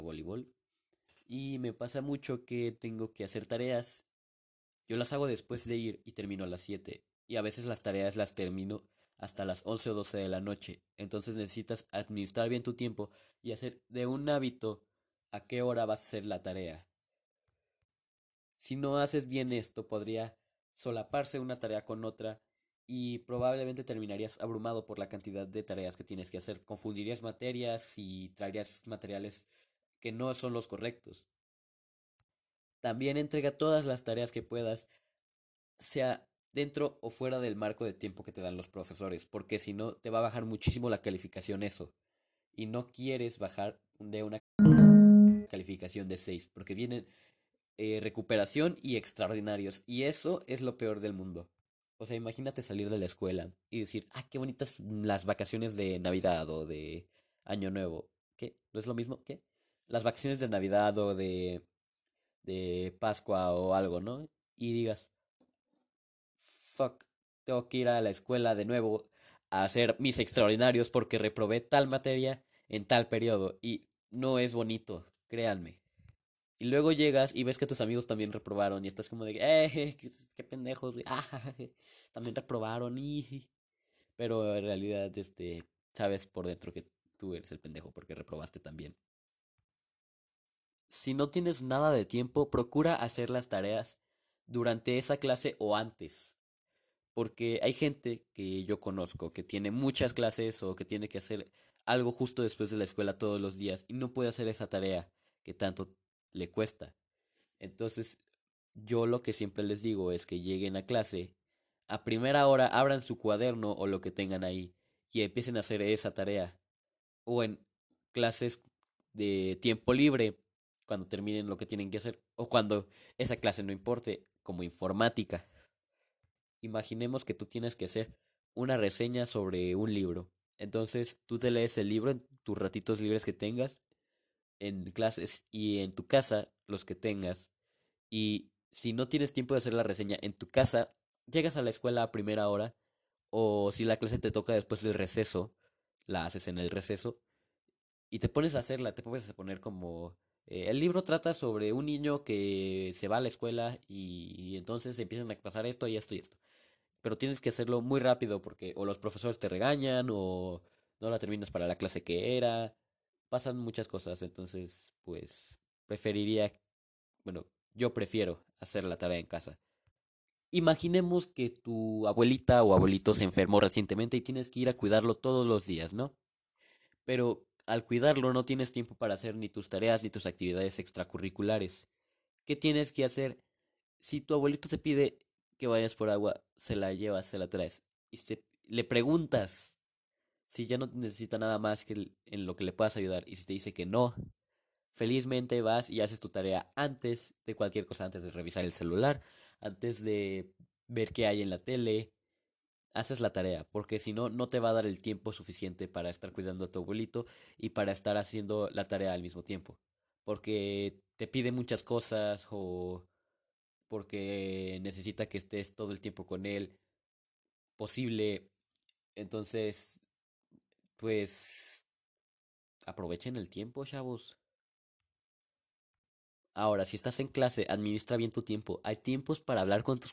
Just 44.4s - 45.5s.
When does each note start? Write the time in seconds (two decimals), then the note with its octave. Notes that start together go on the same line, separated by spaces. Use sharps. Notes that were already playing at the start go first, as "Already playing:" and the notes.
44.59 G#3
44.65 D#3
44.72 A#3
44.78 G#3